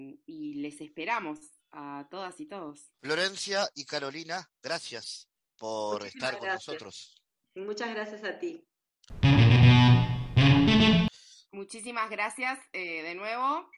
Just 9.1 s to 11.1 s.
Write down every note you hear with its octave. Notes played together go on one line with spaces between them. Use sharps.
C#3
A#2
B2
B2
C3
C#3
A3
A3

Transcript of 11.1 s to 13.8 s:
Muchísimas gracias eh, de nuevo.